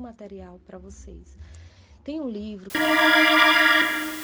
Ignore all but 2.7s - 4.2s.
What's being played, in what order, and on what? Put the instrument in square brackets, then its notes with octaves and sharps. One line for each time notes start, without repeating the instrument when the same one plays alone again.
[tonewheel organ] D#4 F5 A#5 B5 D6 G#6